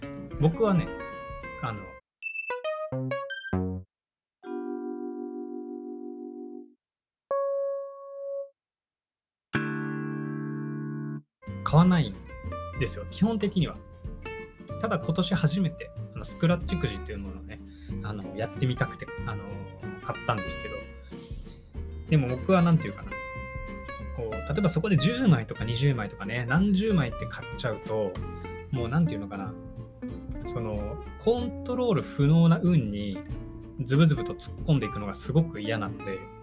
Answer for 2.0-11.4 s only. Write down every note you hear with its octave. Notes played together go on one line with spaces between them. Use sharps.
E7
B4
D#5
C3
C#5
G6
F#2
B3 D4 F4 G4 F#5
C#5
D3 A3 D4 E4 G4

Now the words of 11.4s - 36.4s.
買わないんですよ。基本的には。ただ今年初めて、あのスクラッチくじっていうものをね、あの、やってみたくて、あの、買ったんですけど、でも僕は何て言うかな。こう、例えばそこで10枚とか20枚とかね、何十枚って買っちゃうと、もう何て言うのかな。そのコントロール不能な運にズブズブと突っ込んでいくのがすごく嫌なので